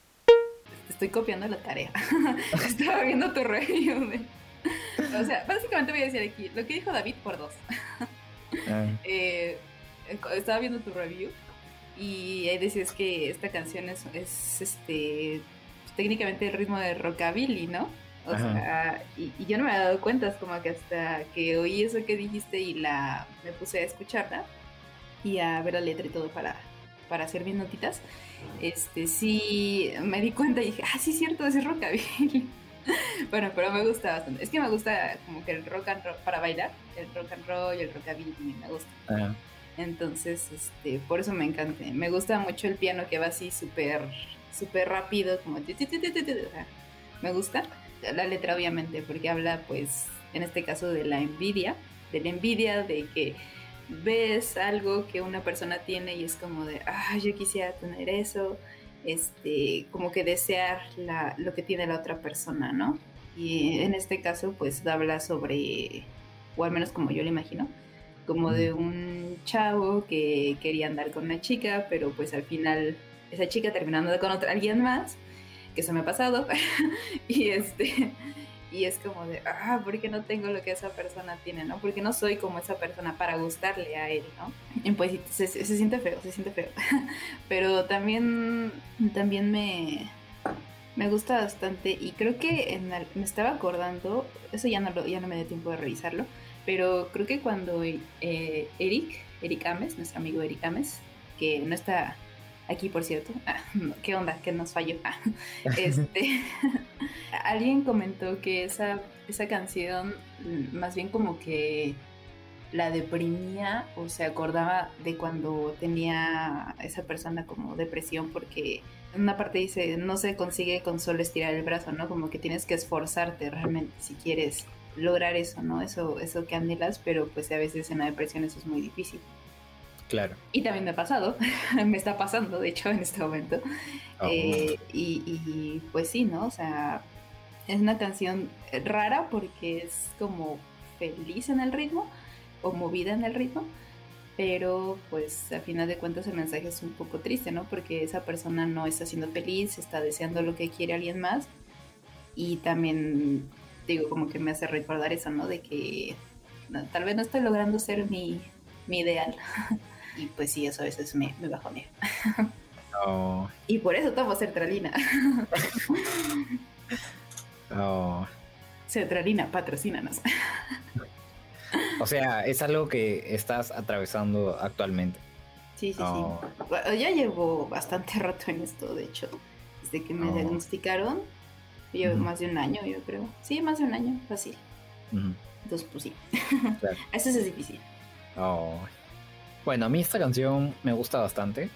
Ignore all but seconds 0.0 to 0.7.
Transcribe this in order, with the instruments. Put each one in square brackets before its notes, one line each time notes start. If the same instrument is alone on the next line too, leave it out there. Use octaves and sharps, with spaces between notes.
[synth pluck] A#4